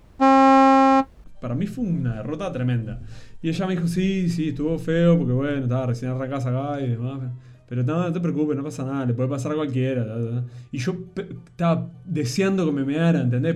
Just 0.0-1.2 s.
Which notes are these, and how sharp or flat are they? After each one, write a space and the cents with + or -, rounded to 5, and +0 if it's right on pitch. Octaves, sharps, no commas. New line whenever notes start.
C4 +45